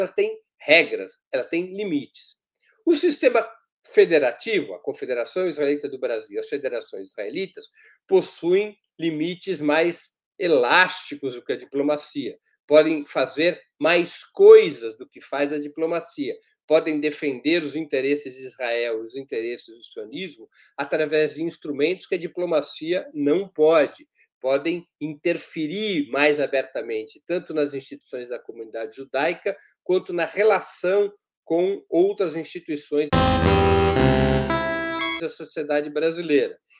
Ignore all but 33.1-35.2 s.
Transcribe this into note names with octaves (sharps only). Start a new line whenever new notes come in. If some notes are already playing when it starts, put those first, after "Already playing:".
G#1 E2 C4
E2 G2 G3
C#2 C3
E4
C#6 C7